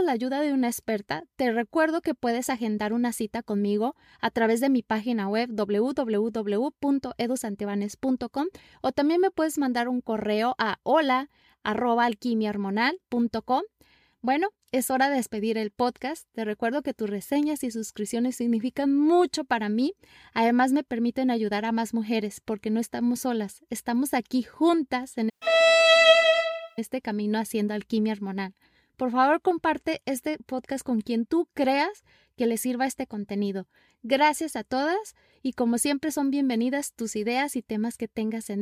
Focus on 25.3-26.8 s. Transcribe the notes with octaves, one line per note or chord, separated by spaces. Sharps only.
E5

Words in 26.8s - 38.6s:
este camino haciendo alquimia hormonal. Por favor, comparte este podcast con quien tú creas que le sirva este contenido. Gracias a todas y como siempre son bienvenidas tus ideas y temas que tengas en